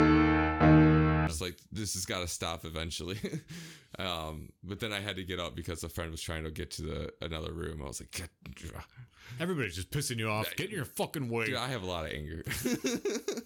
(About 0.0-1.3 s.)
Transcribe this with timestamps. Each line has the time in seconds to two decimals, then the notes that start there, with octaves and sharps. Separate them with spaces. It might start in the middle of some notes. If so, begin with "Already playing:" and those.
Already playing: D#2 D#3 A4
0.60 D#2 D#3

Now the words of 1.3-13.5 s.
just like, this has got to stop eventually. um, but then I had to get up because a friend was trying to get to the another room. I was like, "God, Everybody's just pissing you off. Get in your fucking way. dude, I have a lot of anger.